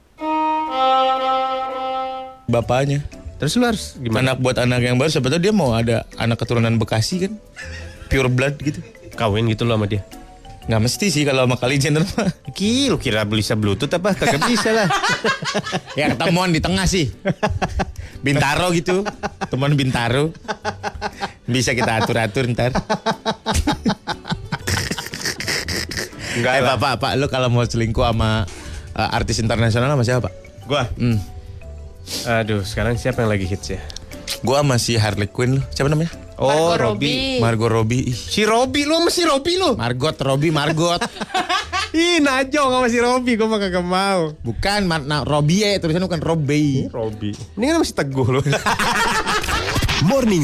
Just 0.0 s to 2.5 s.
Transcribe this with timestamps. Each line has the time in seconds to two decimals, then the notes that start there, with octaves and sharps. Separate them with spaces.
0.20 D#4
0.70 C4
1.20 C4
1.71 C4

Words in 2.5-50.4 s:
bapaknya. Terus lu harus gimana? Anak buat anak yang baru, tahu dia mau ada anak keturunan Bekasi kan. Pure blood gitu. Kawin gitu loh sama dia. Nggak mesti sih kalau sama Kylie Jenner mah. Ki, lu kira bisa bluetooth apa? Kagak bisa lah. ya ketemuan di tengah sih. Bintaro gitu. Teman Bintaro. Bisa kita atur-atur ntar. Enggak eh bapak, pak lu kalau mau selingkuh sama uh, artis internasional sama siapa? Gua. Hmm. Aduh, sekarang siapa yang lagi hits ya? Gua sama si Harley Quinn lu. Siapa namanya? Oh, Margot Robby. Robbie. Margot Robbie. Ih, Si Robby lu sama si Robby lu. Margot Robbie, Margot. Ih, Najong sama si Robby, gua mah kagak mau. bukan Mar nah, Robbie ya, tulisannya bukan. Robby. Ini kan masih teguh lu. Morning